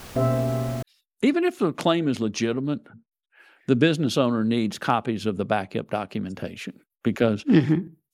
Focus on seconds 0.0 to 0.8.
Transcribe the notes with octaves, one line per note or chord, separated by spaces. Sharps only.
B2 A#3 C#4 G4 C5 E5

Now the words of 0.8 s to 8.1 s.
even if the claim is legitimate, the business owner needs copies of the backup documentation because Mhm.